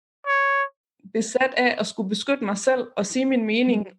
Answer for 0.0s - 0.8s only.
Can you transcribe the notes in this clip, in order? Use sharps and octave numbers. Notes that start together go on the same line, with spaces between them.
C#5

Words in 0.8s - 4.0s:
besat af at skulle beskytte mig selv og sige min mening, mm.